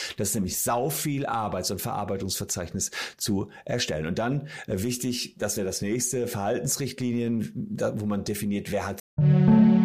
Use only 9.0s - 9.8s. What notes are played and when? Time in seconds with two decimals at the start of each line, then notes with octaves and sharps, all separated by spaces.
9.18 D3 F#3
9.48 A3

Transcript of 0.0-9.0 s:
Das ist nämlich sau viel Arbeit, so ein Verarbeitungsverzeichnis zu erstellen. Und dann äh, wichtig, dass wir das nächste Verhaltensrichtlinien, da, wo man definiert, wer hat